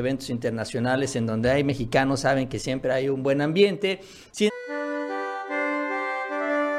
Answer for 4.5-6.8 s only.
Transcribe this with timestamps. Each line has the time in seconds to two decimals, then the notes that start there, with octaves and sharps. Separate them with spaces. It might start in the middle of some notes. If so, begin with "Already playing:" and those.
Already playing: B4
4.68 D4
5.09 G4
5.49 D4 C5
5.90 G4
6.30 D4 D5
6.40 E5
6.49 D5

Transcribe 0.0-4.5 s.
eventos internacionales en donde hay mexicanos saben que siempre hay un buen ambiente. Sin